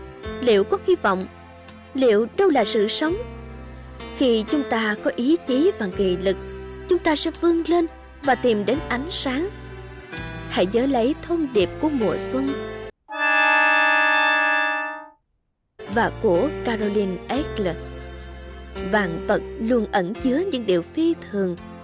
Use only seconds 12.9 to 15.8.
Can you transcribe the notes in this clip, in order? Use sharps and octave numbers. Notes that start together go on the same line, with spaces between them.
D4 D#4 G#5 A5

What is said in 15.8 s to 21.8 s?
và của Caroline Eichler. Vạn vật luôn ẩn chứa những điều phi thường,